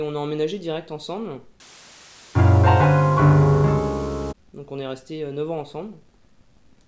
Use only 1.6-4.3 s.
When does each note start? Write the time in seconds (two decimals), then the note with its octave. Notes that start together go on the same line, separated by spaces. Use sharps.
2.35 F#2 A#2 G#3 E4 F5
2.64 C5 F5 F#5 A5 A#5 C6
2.79 G1 B4 F5 G#5 C6
3.17 G1 C#2 B4 C#6
3.64 G#3 A4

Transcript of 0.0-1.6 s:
on a emménagé direct ensemble.